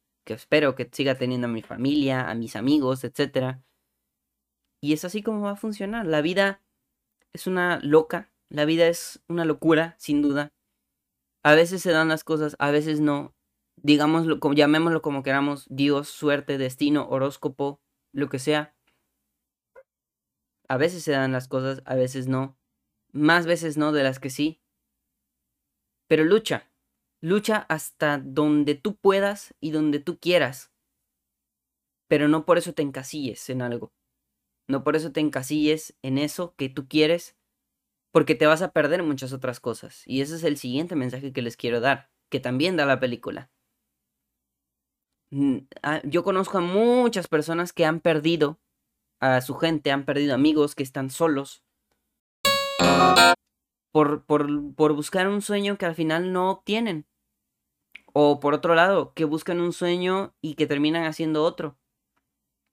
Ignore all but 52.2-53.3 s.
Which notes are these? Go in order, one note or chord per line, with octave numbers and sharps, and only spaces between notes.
C#5
F2 C#3
F#4 D#6
C4 F4 A#4 C5 D#5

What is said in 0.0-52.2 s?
que espero que siga teniendo a mi familia, a mis amigos, etc. Y es así como va a funcionar. La vida es una loca, la vida es una locura, sin duda. A veces se dan las cosas, a veces no. Digámoslo, llamémoslo como queramos, Dios, suerte, destino, horóscopo, lo que sea. A veces se dan las cosas, a veces no. Más veces no de las que sí. Pero lucha, lucha hasta donde tú puedas y donde tú quieras. Pero no por eso te encasilles en algo. No por eso te encasilles en eso que tú quieres, porque te vas a perder muchas otras cosas. Y ese es el siguiente mensaje que les quiero dar, que también da la película. Ah, yo conozco a muchas personas que han perdido a su gente, han perdido amigos que están solos